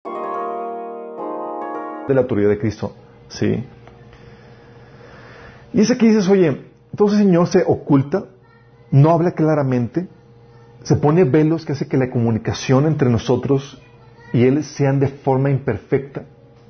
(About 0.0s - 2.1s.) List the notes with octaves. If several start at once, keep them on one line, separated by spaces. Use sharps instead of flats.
G3 A#3 F4 C#6
D#5
C#5
A#4
F3 G#3 D#4
C#5
A#4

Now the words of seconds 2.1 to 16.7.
de la autoridad de Cristo. ¿Sí? Y es aquí dices, oye, entonces el Señor se oculta, no habla claramente, se pone velos que hace que la comunicación entre nosotros y Él sean de forma imperfecta,